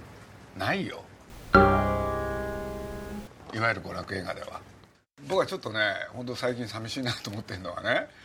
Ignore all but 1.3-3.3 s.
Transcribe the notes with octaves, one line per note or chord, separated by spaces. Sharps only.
C2 G2 G#3 G4 C#5 D6 F6